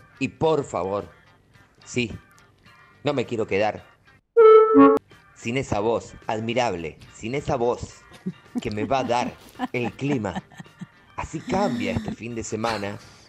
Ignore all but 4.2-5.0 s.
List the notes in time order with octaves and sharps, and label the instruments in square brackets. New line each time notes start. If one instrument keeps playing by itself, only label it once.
[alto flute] A#4
A4
C#4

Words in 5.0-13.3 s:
sin esa voz admirable, sin esa voz que me va a dar el clima. Así cambia este fin de semana